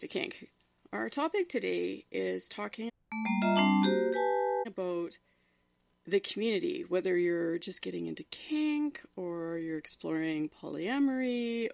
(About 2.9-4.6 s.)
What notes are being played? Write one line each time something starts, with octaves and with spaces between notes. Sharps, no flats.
A3
G3 A#3
G3 F4 D#5 E5 A#5
G3 C4 D4 A5
A#3 F#4 G4 C5
G4 B4 G#5 A5